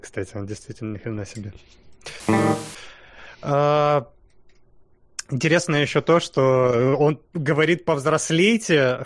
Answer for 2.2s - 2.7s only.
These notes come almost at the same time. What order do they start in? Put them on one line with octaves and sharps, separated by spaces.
A2 G3 D#3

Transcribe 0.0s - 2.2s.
кстати, он действительно ни хрена себе.